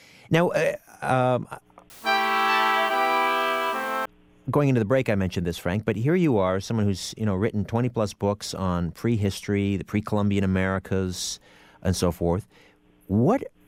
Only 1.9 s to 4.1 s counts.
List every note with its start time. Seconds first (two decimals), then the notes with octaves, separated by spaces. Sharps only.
2.04 A3 E4 G4 G5
2.47 A5
2.89 B3 E4 G4 G5
3.72 A3 C4